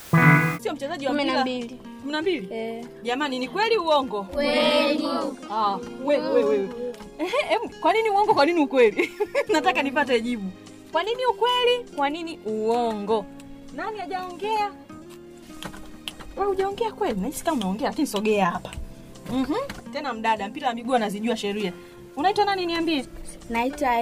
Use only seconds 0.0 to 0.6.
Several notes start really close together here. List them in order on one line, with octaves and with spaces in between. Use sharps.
E3 B3 D3